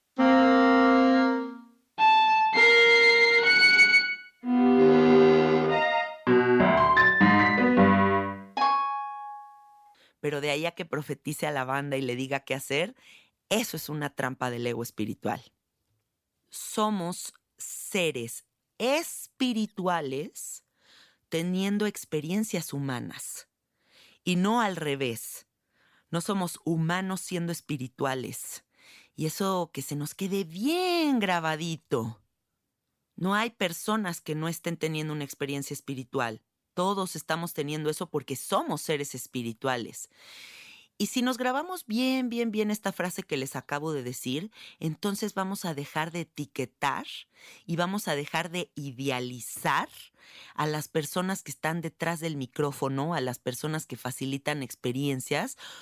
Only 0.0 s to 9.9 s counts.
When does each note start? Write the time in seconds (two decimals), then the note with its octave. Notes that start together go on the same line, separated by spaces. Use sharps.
0.18 A#3 C4
1.98 A5
2.54 A#4 C7
3.40 F#6 C#7
4.45 B3 F4 G4
4.78 D#2
5.68 D#5 F5 A#5
6.27 B2
6.60 D2
6.77 C6
6.97 A6
7.21 G#2
7.39 B6
7.58 B3
7.77 G2
8.57 G#5 C#6